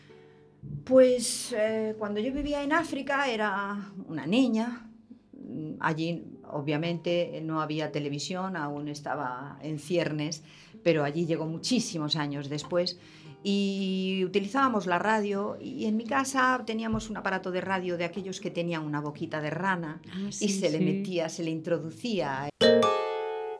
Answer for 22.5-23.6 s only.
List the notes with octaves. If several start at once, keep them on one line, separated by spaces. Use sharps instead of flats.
A#2 A#3 A4 C5 D#5
F#4 G#4 A4 D6